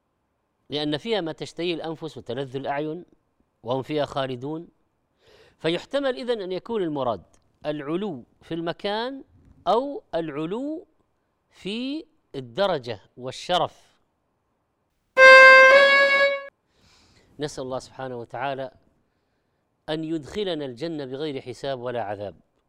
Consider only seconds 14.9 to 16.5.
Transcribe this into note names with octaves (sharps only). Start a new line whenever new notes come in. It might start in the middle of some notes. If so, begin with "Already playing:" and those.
C5
C#5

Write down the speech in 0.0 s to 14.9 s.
لأن فيها ما تشتهيه الأنفس وتلذ الأعين وهم فيها خالدون. فيحتمل إذن أن يكون المراد العلو في المكان أو العلو في الدرجة والشرف.